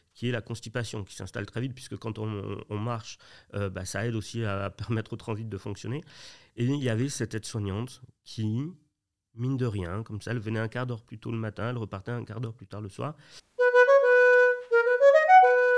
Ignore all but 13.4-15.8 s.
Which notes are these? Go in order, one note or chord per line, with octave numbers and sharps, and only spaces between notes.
B4
B4
C#5
B4
A#4
B4
C#5
D#5
F#5
B4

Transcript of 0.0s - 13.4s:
qui est la constipation, qui s'installe très vite, puisque quand on, marche, ben, ça aide aussi à permettre au transit de fonctionner. Et il y avait cette aide-soignante qui, mine de rien, comme ça, elle venait un quart d'heure plus tôt le matin, elle repartait un quart d'heure plus tard le soir,